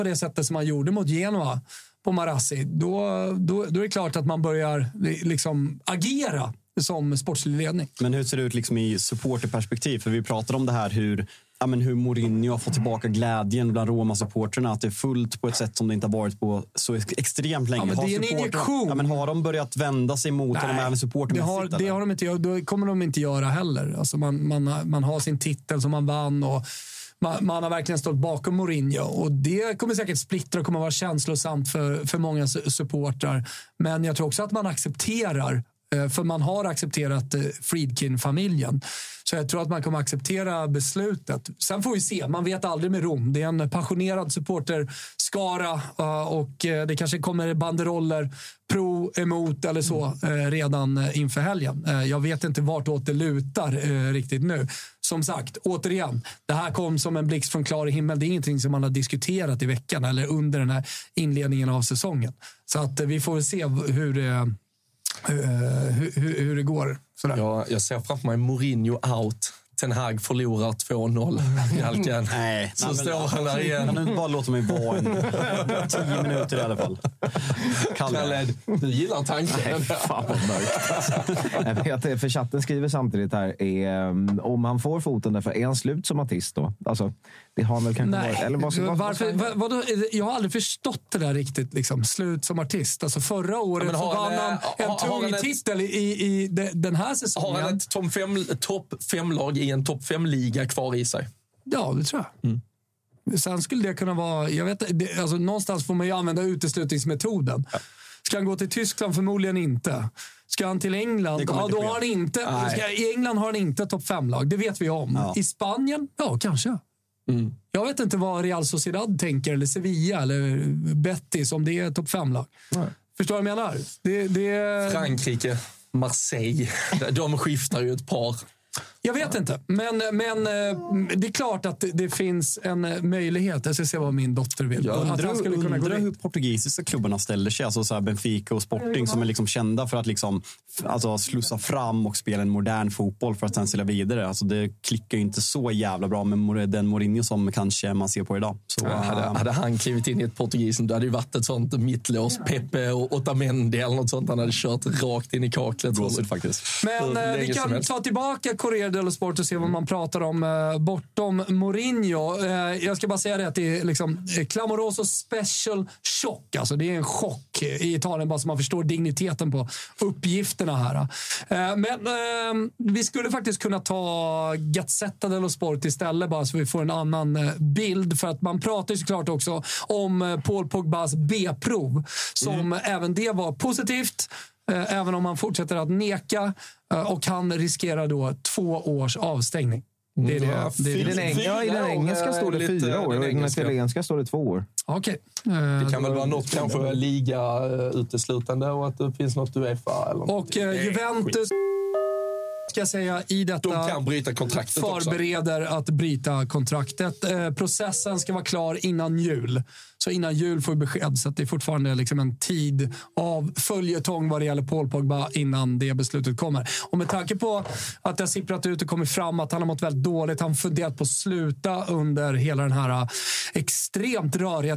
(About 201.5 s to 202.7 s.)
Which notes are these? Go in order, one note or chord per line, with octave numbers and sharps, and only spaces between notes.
G4
D#5